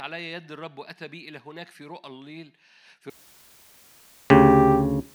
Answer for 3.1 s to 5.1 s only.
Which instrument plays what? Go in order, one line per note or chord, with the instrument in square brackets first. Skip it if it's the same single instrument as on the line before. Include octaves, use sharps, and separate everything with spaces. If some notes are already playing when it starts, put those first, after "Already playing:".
[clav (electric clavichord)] D2 C#3 [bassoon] G4